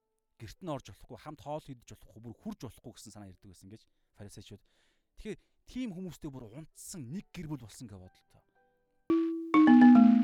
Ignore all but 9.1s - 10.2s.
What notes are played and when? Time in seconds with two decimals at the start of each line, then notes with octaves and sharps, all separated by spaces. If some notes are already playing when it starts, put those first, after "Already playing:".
Already playing: E4
9.54 D#4
9.67 B3
9.81 B3
9.95 A3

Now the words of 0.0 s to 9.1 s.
Гэрт нь орж болохгүй, хамт хоол хийдэж болохгүй, бүр хурж болохгүй гэсэн санаа ирдэг байсан гэж фарисеучуд. Тэгэхээр тийм хүмүүстэй бүр унтсан нэг гэр бүл болсон гэж бодлоо